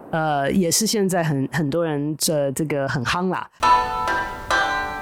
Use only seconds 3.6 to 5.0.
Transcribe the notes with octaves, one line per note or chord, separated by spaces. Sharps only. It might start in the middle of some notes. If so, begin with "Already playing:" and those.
B3 A4
G3
D3 G4